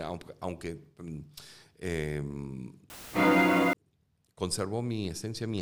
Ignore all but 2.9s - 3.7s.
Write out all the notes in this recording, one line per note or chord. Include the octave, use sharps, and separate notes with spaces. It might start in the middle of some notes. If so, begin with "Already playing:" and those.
F3 F#3 C#4 D#4 B4 F5